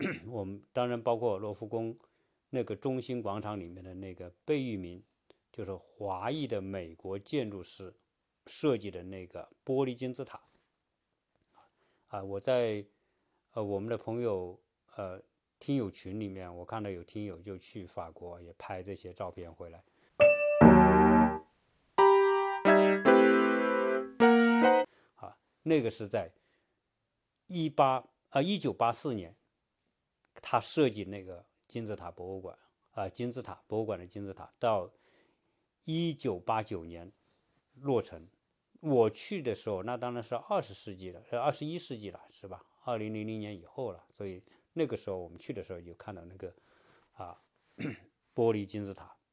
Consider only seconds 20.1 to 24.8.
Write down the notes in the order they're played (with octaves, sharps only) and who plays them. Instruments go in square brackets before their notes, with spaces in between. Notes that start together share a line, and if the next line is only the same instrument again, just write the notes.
[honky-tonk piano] D5 E7
D#2 F#3
[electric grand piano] G4 A#5 B5
G3 D#4 E5 G#6
A3 C4 E4 G4 B4
A#3 A#4 F#5
D#4 B4 C5 F#5 A#5